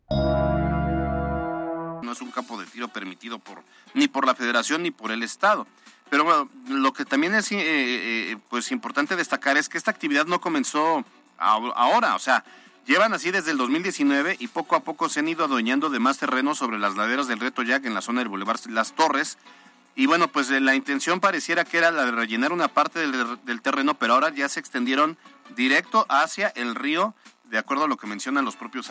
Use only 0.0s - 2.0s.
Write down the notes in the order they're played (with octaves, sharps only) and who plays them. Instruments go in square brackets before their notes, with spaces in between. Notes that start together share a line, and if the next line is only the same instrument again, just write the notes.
[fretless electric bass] C#2 [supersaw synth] E3 [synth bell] D#5 [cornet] F5